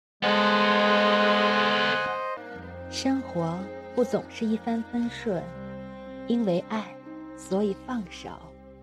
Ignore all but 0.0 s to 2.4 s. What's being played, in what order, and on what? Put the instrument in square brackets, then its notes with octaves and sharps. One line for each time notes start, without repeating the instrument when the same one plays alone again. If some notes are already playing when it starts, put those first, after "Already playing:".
[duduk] G#3 [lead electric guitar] B3 A4 [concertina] C5 D#5 [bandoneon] F#5 G#5